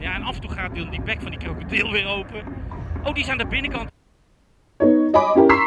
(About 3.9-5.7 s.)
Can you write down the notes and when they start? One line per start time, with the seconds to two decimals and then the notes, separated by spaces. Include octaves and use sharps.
4.80 B3 D#4 C#5
5.13 C#5 D#5 G#5 B5 D6
5.35 C#4 E4 G4 A#4
5.49 A#5 C6 C#6 E6 B6 C7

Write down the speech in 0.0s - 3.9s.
Ja, en af en toe gaat die, bek van die krokodil weer open. Oh, die is aan de binnenkant.